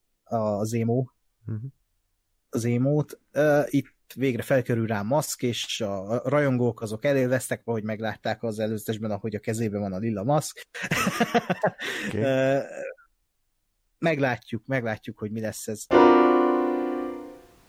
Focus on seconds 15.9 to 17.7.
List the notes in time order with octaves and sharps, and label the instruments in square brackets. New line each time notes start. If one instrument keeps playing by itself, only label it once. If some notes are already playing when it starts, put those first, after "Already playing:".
[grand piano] C4 D4 F4 F#4 A#4 B4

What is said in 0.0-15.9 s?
az Emo. Uh-huh. Az Émót. Itt végre felkerül rá maszk, és a rajongók azok elélveztek, ahogy meglátták az előzetesben, ahogy a kezében van a lila maszk. Okay. meglátjuk, meglátjuk, hogy mi lesz ez.